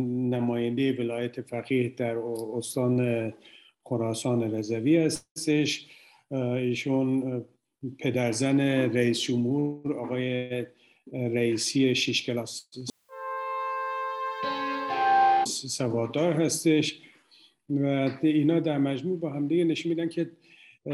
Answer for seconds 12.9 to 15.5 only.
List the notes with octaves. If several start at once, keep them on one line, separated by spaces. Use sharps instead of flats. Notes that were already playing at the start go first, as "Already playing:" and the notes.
A4 C5
C#4
F4 G#4 G5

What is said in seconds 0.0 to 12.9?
نماینده ولایت فقیه در استان خراسان رضوی هستش. ایشون پدرزن رئیس جمهور آقای رئیسی شش کلاس